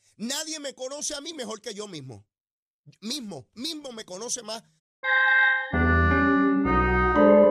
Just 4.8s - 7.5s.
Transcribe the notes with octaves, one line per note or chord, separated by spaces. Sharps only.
C5 G#5 A#6
E2 G3 D4
C#4
B1 D#4 F#4
G#3 D4 A4 C5 B5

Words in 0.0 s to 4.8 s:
Nadie me conoce a mí mejor que yo mismo. Mismo, mismo me conoce más